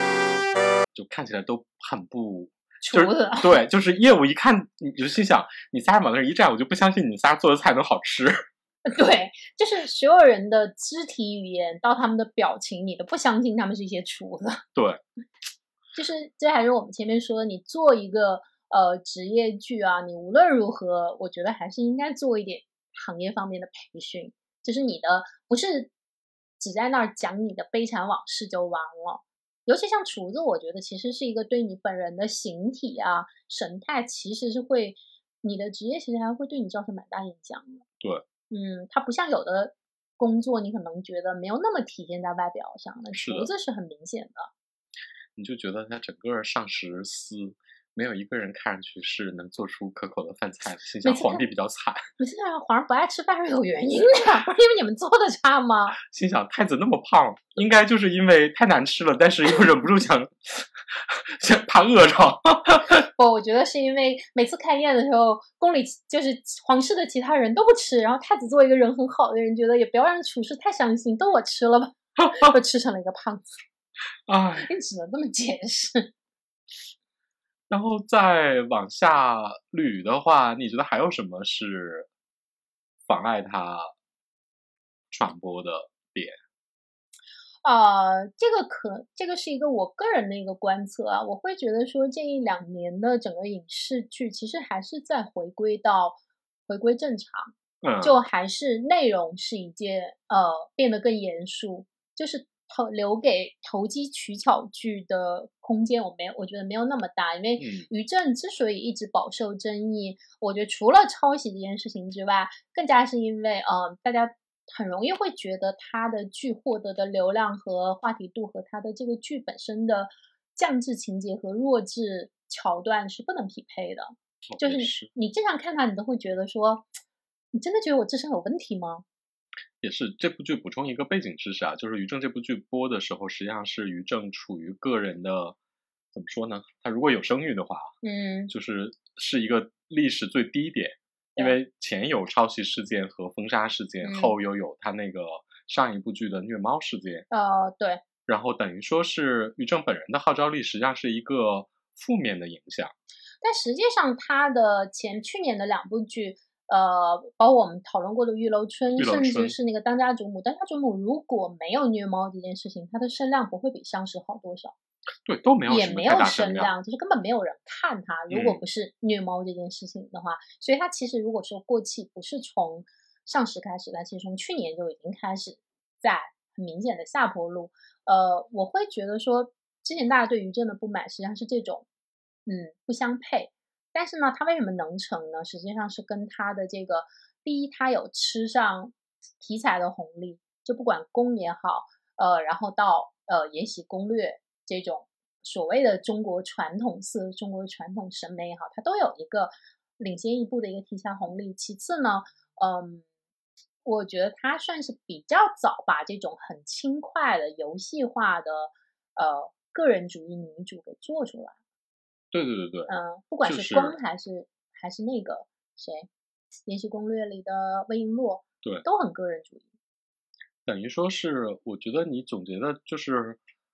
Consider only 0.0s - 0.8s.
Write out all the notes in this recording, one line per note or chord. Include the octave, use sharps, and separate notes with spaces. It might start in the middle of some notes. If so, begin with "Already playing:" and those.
Already playing: C#3 F#3 B3 G4
B2 G3 B3 D5